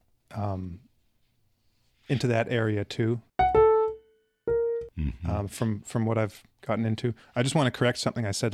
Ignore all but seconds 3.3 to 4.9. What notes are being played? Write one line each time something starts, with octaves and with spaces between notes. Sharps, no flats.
F#5
A4
A#4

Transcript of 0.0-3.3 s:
um, into that area too.